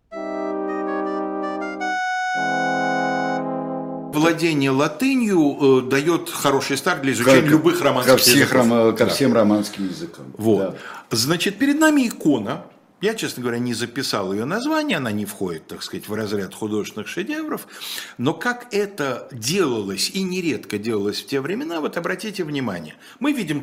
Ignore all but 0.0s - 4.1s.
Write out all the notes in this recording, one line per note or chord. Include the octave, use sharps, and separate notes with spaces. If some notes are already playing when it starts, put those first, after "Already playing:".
G3 C4 D#4 G4 E5
D#5
C#5
D5
D5
F5
F#5
E3 G#3 C4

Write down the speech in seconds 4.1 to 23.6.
как владение латынью э, дает хороший старт для изучения как, любых романских ко всех, языков. Ко да. всем романским языкам. Вот. Да. Значит, перед нами икона, я, честно говоря, не записал ее название, она не входит, так сказать, в разряд художественных шедевров, но как это делалось и нередко делалось в те времена, вот обратите внимание, мы видим